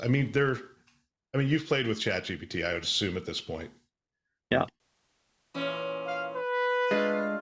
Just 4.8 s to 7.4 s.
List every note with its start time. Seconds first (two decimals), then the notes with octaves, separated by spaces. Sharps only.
5.54 A#2 E3 C#4
6.07 F5
6.36 B4
6.91 G#3 A3 D4 F4